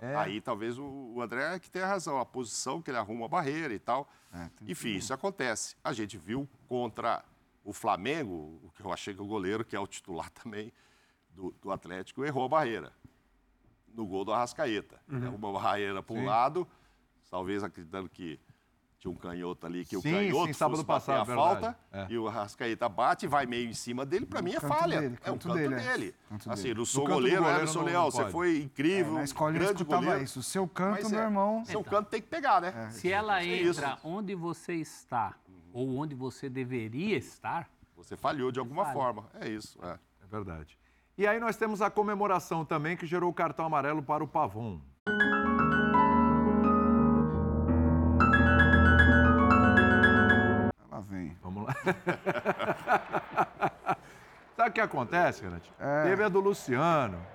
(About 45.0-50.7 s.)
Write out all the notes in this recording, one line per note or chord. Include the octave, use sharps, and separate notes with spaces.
G#3 F#6
G#6
C#4
E6
D#2 C#6
D#3 E6
F#6
G#3
C#4 A5 B5
D#2 B5
D#3
G#3
C#4 D#6
D#2
D#3
D#3
E1
E1
E2
D#3
E1
E1 E6
G#6
E2
F#6
D#3 G#6
E1 G#6
F#6
E1
G#6
E2 F#6
A3 D#6
C#6
G#2
E6
G#2 F#6
F#3 G#6
F#6
A3
G#6
G#2 F#6
G#2 G#6
F#3